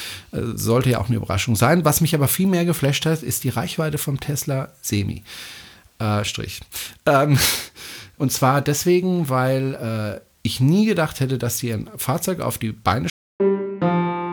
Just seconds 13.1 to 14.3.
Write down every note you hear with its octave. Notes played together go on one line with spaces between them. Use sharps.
G3
F3